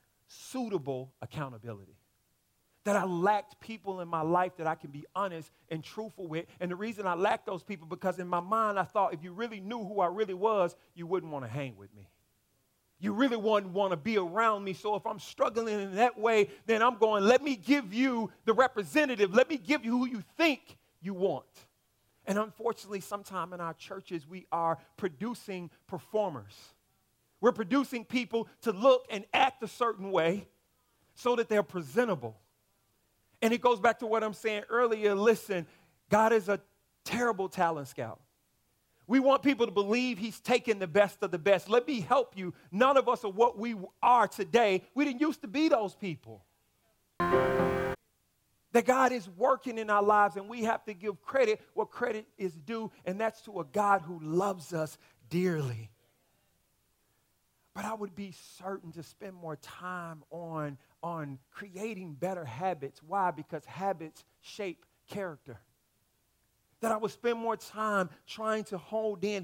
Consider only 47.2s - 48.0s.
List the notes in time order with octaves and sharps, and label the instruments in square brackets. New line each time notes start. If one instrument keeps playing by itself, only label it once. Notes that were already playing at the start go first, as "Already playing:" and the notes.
Already playing: [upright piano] F2 [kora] F4
[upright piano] C3 G3 C4 G4
F2